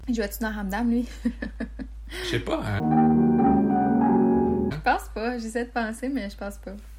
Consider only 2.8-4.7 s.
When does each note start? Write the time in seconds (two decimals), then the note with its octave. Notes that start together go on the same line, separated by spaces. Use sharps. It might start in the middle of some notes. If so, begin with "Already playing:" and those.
Already playing: D#2 D#3 F#5
2.91 D#2 G5
3.14 F#3
3.38 C#2 G5
3.62 C#3
3.70 F#5
3.86 A#3
4.01 G#5
4.09 F#3
4.33 E1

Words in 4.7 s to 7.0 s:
Je pense pas. J'essaie de penser, mais je pense pas.